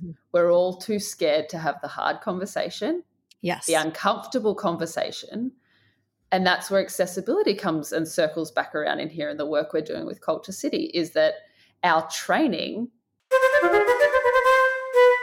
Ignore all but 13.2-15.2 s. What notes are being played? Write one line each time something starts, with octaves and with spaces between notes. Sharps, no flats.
C5
C5
D5
F4
G#4
B4
D5
C5
B4
C5
C5
B4